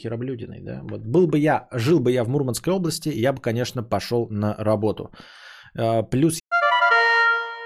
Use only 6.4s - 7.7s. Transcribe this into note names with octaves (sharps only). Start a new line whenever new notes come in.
F5
D5
B5
F5
A#4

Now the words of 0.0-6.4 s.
хероблюдиной. Да? Вот был бы я, жил бы я в Мурманской области, я бы, конечно, пошел на работу. А, Плюс,